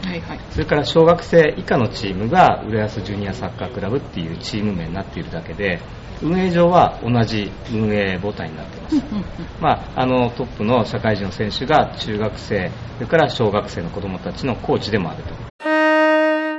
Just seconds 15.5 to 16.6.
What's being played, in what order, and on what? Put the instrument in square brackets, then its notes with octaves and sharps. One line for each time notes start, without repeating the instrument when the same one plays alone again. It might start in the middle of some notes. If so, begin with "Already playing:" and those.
[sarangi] D#4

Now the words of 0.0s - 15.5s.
はいはい。それから小学生以下のチームが浦安ジュニアサッカークラブっていうチーム名になっているだけで運営上は同じ運営母体になっています、まあ、あのトップの社会人の選手が中学生それから小学生の子どもたちのコーチでもある